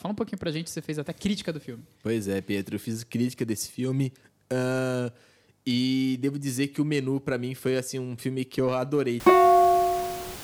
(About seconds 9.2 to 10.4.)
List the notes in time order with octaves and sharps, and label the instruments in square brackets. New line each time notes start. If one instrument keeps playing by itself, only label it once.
[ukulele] F#4 F5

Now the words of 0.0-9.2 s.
Fala um pouquinho pra gente, você fez até crítica do filme. Pois é, Pedro, eu fiz crítica desse filme. ah, E devo dizer que o menu, pra mim, foi assim um filme que eu adorei